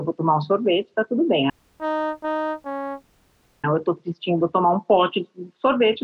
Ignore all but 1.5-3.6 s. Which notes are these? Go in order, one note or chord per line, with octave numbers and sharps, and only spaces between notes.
D#4
D#4
C#4